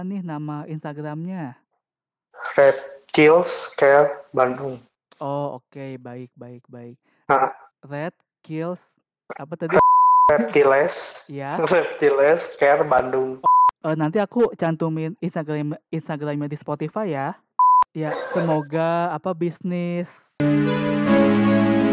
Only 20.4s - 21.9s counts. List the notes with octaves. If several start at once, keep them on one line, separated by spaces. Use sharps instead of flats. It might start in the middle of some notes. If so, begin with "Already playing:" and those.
Already playing: D3 G#3 D4
B4
A2 G#3 C#4 E4 C#5
C#5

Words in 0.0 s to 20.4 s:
nih nama Instagramnya? Reptiles Care Bandung. Oh oke. Baik baik baik. Heeh. Red Kills apa tadi? Reptiles Iya. Reptiles Care Bandung. Eee, nanti aku cantumin Instagram Instagram-nya di Spotify ya. Ya semoga apa bisnis